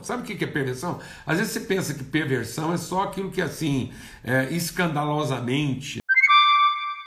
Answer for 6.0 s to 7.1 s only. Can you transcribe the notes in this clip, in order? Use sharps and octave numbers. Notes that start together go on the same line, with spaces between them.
G6
C7
C#7
D6